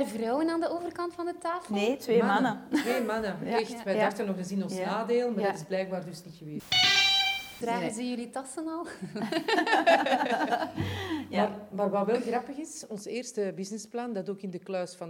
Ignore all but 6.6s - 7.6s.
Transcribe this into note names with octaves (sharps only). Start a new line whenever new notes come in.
F#5
G4
G5